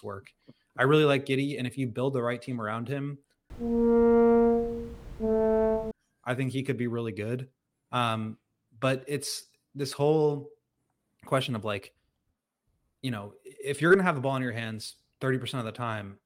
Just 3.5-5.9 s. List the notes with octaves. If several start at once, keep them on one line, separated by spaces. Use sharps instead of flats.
A#3
A3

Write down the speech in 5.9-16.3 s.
I think he could be really good. Um, but it's this whole question of like, you know, if you're to have the ball in your hands 30% of the time,